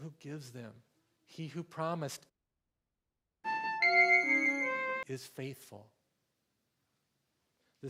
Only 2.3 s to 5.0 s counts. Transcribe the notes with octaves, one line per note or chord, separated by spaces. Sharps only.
A5
F#4 F5 C7 C#7
C#4 D#4
C5